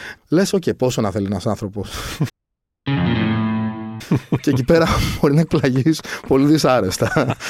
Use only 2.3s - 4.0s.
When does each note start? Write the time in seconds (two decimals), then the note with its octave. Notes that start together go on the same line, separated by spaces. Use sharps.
2.87 C#3
2.97 F2
3.06 A#2
3.15 A2